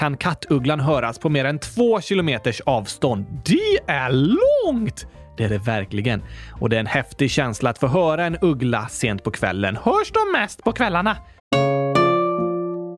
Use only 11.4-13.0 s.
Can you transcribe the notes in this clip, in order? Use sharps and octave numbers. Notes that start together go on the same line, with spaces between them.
C#3 C#5
F3 D5
F3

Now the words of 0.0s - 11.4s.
kan kattugglan höras på mer än två kilometers avstånd. Det är långt! Det är det verkligen. Och det är en häftig känsla att få höra en uggla sent på kvällen. Hörs de mest på kvällarna?